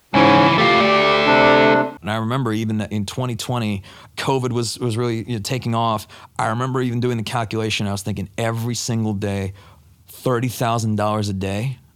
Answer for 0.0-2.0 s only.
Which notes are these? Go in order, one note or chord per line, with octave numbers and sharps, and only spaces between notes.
C#2 G#2 E3 C#4
A3 F4 G4
A3 D5
C3 D4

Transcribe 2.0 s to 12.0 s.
And I remember even in 2020, COVID was was really you know, taking off. I remember even doing the calculation. I was thinking every single day, thirty thousand dollars a day